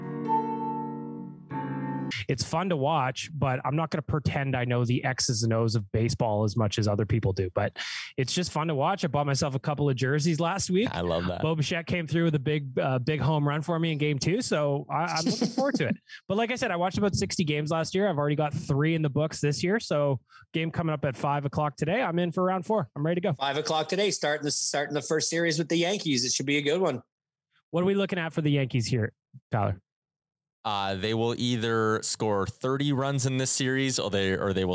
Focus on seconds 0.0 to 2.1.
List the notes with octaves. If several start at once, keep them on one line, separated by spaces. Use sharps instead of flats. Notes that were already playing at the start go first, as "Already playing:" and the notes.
Already playing: D3 F#3 A#3
A4
C#3 E3 G3 C4 A4